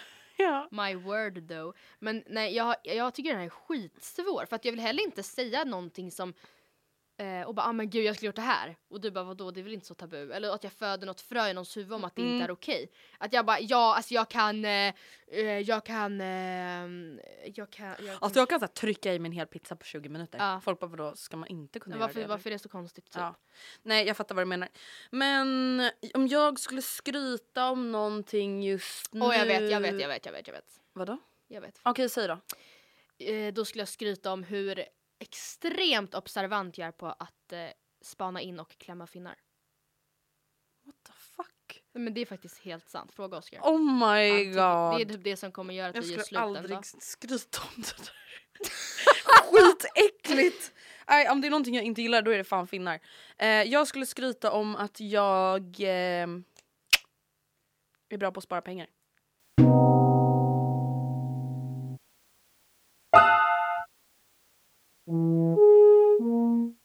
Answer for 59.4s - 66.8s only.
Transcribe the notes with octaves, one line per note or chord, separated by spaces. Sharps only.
C3 B3 C4 D#4
F5 A5 D#6 E6 F#6
E3
G#4
A#3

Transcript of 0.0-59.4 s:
Ja. My word though. Men nej jag, jag tycker den här är skitsvår för att jag vill heller inte säga någonting som och bara ah, men gud jag skulle gjort det här och du bara vadå det är väl inte så tabu eller att jag föder något frö i någons huvud om att det Mm. inte är okej. Att jag bara ja alltså jag kan eh, eh, jag kan eh, jag kan jag, Alltså jag kan så här, trycka i mig en hel pizza på 20 minuter. Ja. Folk bara vadå ska man inte kunna varför, göra det? varför är det så konstigt? Typ? Ja. Nej jag fattar vad du menar. Men om jag skulle skryta om någonting just nu. Åh jag vet, jag vet, jag vet, jag vet, jag vet. Vadå? Jag vet. Okej säg då. Eh, då skulle jag skryta om hur extremt observant jag är på att eh, spana in och klämma finnar. What the fuck? Men det är faktiskt helt sant. Fråga Oskar. Oh my tycker- god. Det är typ det som kommer göra att jag vi gör skulle slut en aldrig dag. skryta om det där. Skitäckligt! Nej, om det är någonting jag inte gillar då är det fan finnar. Eh, jag skulle skryta om att jag eh, är bra på att spara pengar.